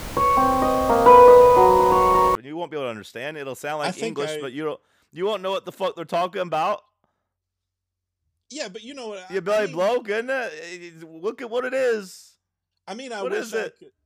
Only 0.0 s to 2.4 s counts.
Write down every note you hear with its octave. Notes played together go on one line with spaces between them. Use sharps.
C#5
C4
D#5
A#3
B4
D#5
F#3
C6
C#5
A#5